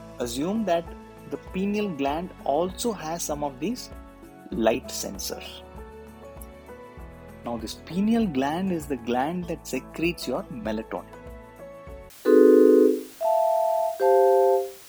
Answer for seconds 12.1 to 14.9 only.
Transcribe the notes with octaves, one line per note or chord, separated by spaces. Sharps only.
C4 D#4 F#4 G#4 A4 B4
E5 F5 A5
G4 C5 F5 A5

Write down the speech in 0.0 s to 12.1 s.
assume that the pineal gland also has some of these light sensors. Now, this pineal gland is the gland that secretes your melatonin.